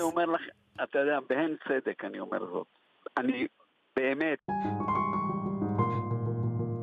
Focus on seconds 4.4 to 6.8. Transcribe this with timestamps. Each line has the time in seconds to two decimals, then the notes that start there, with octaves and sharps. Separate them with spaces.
4.48 G3 G#5
4.64 G#2
4.80 G#2 C#6
4.88 C6
4.95 G3 C#6
5.13 G3 C#6
5.29 G3
5.46 G3
5.61 G#2
5.78 A#2 C6
5.95 A#2
6.11 A#2
6.26 A#2
6.43 A#2
6.59 A#2